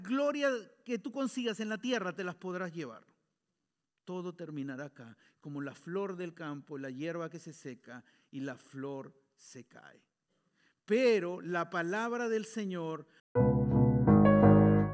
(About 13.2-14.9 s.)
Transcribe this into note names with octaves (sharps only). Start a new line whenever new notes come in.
C#2 B2 B4
C#2 B2
G#1 G#2 D#3
C#5
G#1 G#2 D#3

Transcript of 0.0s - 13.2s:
glorias que tú consigas en la tierra, te las podrás llevar todo terminará acá, como la flor del campo, la hierba que se seca y la flor se cae. Pero la palabra del Señor